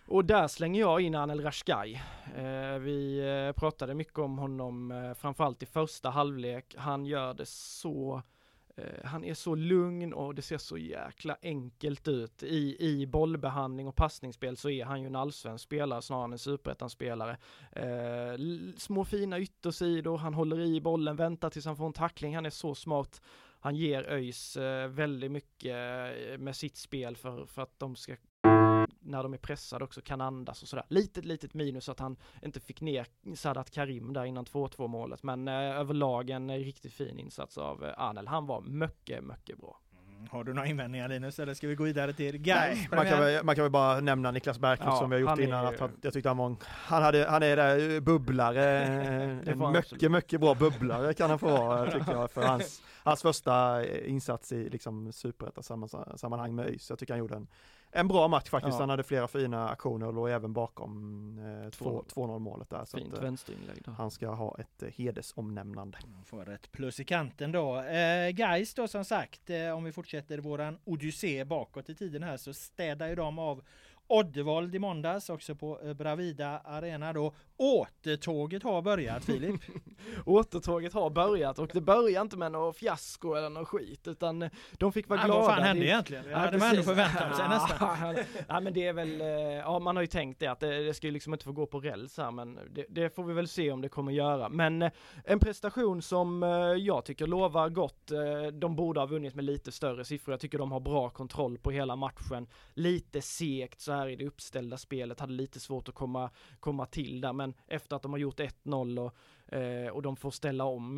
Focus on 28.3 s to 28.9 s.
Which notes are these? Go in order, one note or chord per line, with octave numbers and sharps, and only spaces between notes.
A2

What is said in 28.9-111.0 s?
när de är pressade också, kan andas och sådär. Litet, litet minus att han inte fick ner Sadat Karim där innan 2-2 målet, men eh, överlag en riktigt fin insats av Anel. Han var mycket, mycket bra. Har du några invändningar Linus eller ska vi gå vidare till Nej, Gais? man kan, väl, man kan väl bara nämna Niklas Bärkroth Ja, som vi har gjort innan. ju- Att han, jag tyckte han var en, han, hade, han är där bubblare, en absolut. mycket, mycket bra bubblare kan han få vara tycker jag för hans, hans första eh, insats i liksom superettan-sammanhang med ÖIS. Jag tycker han gjorde en, en bra match faktiskt. Ja. Han hade flera fina aktioner och låg även bakom eh, 2 2-0. 2-0 målet där. Så Fint att, eh, vänsterinlägg han ska ha ett eh, hedersomnämnande. Får ett plus i kanten då. Eh, Gais då som sagt, eh, om vi fortsätter våran odyssé bakåt i tiden här så städar ju de av Oddevold i måndags också på eh, Bravida Arena då. Återtåget har börjat Filip. Återtåget har börjat och det börjar inte med något fiasko eller något skit utan de fick vara Ja, glada. vad fan hände Det- egentligen? Det hade man ändå förväntat sig nästan. Ja men det är väl, eh, ja man har ju tänkt det att det, det ska ju liksom inte få gå på räls här men det, det får vi väl se om det kommer göra. Men eh, en prestation som eh, jag tycker lovar gott. De borde ha vunnit med lite större siffror. Jag tycker de har bra kontroll på hela matchen. Lite segt så här i det uppställda spelet, hade lite svårt att komma, komma till där men efter att de har gjort 1-0 och, eh, och de får ställa om